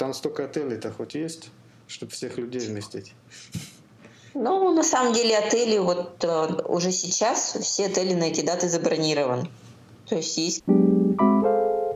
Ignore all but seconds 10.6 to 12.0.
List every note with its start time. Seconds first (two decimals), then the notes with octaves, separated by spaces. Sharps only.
10.68 F#3 G#3 B3 D4 G4 G#4
11.19 G#3 C4 F#4 E5 B5 D6
11.42 G#4 A4 C5 F5